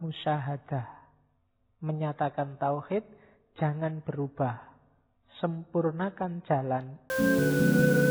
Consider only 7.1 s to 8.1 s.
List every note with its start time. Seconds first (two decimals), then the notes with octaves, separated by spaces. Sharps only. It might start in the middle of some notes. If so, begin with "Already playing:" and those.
Already playing: C5
7.18 F#3 A3 C#4
7.38 D3 B4
7.59 F3 G#3 B3
7.79 D3